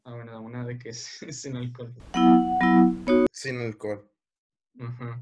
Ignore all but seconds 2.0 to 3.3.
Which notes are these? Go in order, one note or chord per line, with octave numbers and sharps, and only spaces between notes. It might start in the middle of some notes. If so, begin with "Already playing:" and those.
F#3 B3 E4 F#5
F#3 B3 E4
B3 D#4 F#4 C#5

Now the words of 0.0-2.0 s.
Ah, bueno, una de que es sin alcohol.